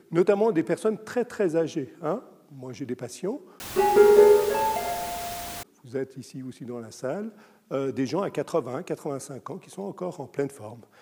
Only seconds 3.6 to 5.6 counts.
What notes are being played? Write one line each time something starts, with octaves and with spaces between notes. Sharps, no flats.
F#4 G4 G#5
G4 G#4 A#4
G#4 A4 B4 D5
C#5 A5
F5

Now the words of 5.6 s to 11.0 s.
vous êtes ici aussi dans la salle, euh, des gens à 80, 85 ans qui sont encore en pleine forme